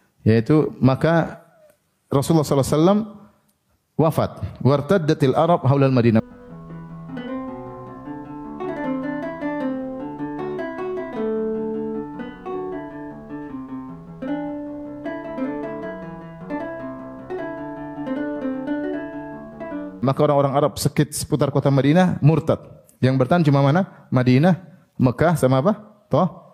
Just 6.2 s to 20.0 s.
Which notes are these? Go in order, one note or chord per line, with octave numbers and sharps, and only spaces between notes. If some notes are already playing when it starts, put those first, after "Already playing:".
Already playing: B3
G2
E2
E3
E2
C3
B3
C2 C4
B2
C2
C2
D3
D3
D2
F#4
D3 E4
D4
E2 C4
C3 D4
E2 E4
E2 D4
D2 C4
D2
D3
D3
D2 F#4
C3 E4
D2 F#4
C3 E4
B3
D3 A3
F#2
D3
D3
D3
F#2
B3
F#2
F#4
D3
D3 E4
D3
D2
D3
C3
C3
E2
E2
C4
E3 D4
C2
C2
C2
D3 E4
D2 E4
C4
D3 D4
D2 E4
F#2 E4
E3
E3
F#2
D4
C2 E4
C3
C2
C2
F#4
D3 E4
D3
D3
D3
C4
D3 D4
G2
C4
D3
D4
D3
F#4
D3 E4
D3
D2
D2
E4
F#2 D4